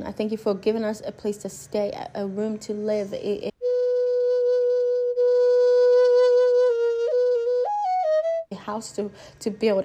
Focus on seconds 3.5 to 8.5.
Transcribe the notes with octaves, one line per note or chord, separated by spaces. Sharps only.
B4
B4
A#4
D#5
B4
A#4
B4
G#5
F#5
D#5
E5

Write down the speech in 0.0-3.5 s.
I thank you for giving us a place to stay, a room to live, a,